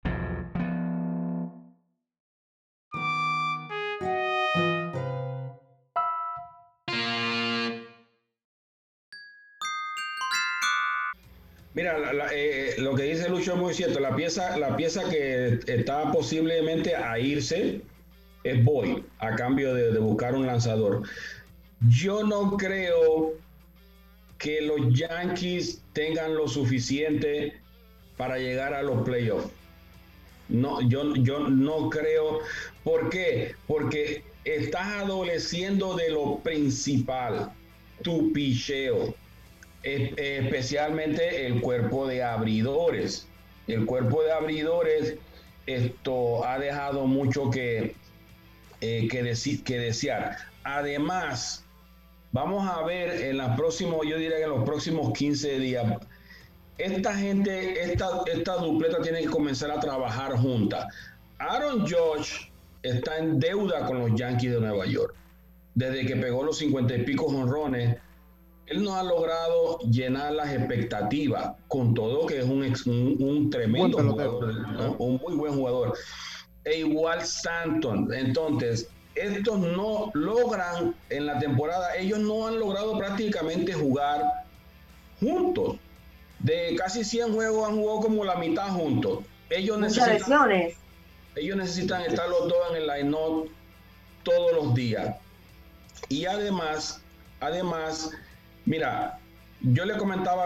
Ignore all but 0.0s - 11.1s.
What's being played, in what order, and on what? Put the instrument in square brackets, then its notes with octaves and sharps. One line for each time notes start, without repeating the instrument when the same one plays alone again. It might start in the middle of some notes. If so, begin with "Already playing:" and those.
[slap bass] B1 E2 G#2 F3
F3 B3
[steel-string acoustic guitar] D#3 B3 [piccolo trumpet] D6
[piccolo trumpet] G#4
[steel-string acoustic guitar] F#4 E5 F#5 [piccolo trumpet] D#5
[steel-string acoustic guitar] E3 F4 B4
C3 B4 F5
[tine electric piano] F5 B5 E6
[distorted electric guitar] A#3 F4
[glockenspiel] G#6
D#6 G6 C7
G6 D7 F7
C6 G6
F6 G#6 A6 B6 C7 E7
D6 D#6 F#6 C#7 D7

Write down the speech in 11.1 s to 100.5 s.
Mira, la- la- eh, lo que dice Lucho es muy cierto. La pieza, la pieza que está posiblemente a irse es Boy, a cambio de, de buscar un lanzador. Yo no creo que los Yankees tengan lo suficiente para llegar a los playoffs. No, yo, yo no creo. ¿Por qué? Porque estás adoleciendo de lo principal, tu picheo es- especialmente el cuerpo de abridores. El cuerpo de abridores esto ha dejado mucho que, eh, que, que desear. Además, vamos a ver en los próximos, yo diría que en los próximos 15 días, esta gente, esta, esta dupleta tiene que comenzar a trabajar juntas. Aaron George está en deuda con los Yankees de Nueva York. Desde que pegó los 50 y pico jonrones, él no ha logrado llenar las expectativas, con todo que es un, ex- un, un tremendo jugador, ¿no? un muy buen jugador. E igual Stanton. Entonces, estos no logran en la temporada, ellos no han logrado prácticamente jugar juntos. De casi 100 juegos han jugado como la mitad juntos. Ellos Muchas necesitan, lesiones. ellos necesitan estar los dos en el line-up todos los días. Y además, además, mira, yo le comentaba